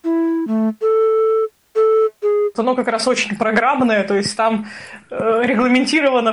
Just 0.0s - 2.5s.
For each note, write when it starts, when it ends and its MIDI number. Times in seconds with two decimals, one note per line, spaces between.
0.04 0.47 64
0.47 0.69 57
0.81 1.44 69
1.76 2.06 69
2.23 2.46 68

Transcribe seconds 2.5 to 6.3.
оно как раз очень программное, то есть там э, регламентировано